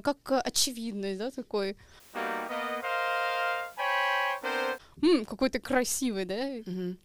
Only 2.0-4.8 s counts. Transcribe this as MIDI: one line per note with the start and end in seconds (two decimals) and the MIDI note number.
2.15 2.44 55
2.15 2.44 58
2.15 2.44 59
2.15 2.44 63
2.15 2.44 66
2.15 2.44 67
2.49 2.78 58
2.49 2.78 59
2.49 2.78 75
2.83 3.69 70
2.83 3.69 72
2.83 3.69 75
2.83 3.69 77
3.78 4.35 72
3.78 4.35 73
3.78 4.35 79
3.78 4.35 80
3.78 4.35 83
4.43 4.72 59
4.43 4.72 60
4.43 4.72 62
4.43 4.72 70
4.43 4.72 72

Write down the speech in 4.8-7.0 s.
«М, какой ты красивый, да? Мгм.